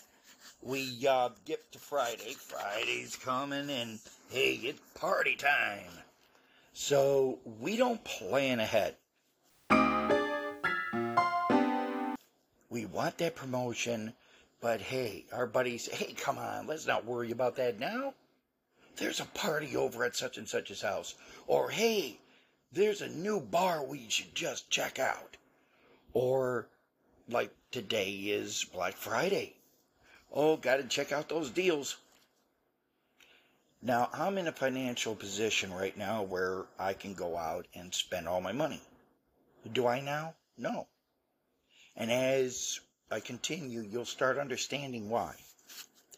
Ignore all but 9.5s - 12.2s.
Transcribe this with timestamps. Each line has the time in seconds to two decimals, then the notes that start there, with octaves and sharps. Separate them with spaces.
9.70 D2 C4 D#4 D6 D#6 D7
10.08 D4 G#4 D5
10.64 E6 F6 G#6 A6 B6
10.93 A#2
11.17 F5 C6
11.50 B3 C4 D4 G4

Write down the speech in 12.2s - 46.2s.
We want that promotion, but hey, our buddies, hey, come on, let's not worry about that now. There's a party over at such and such's house. Or hey, there's a new bar we should just check out. Or like today is Black Friday. Oh, gotta check out those deals. Now, I'm in a financial position right now where I can go out and spend all my money. Do I now? No. And as I continue, you'll start understanding why.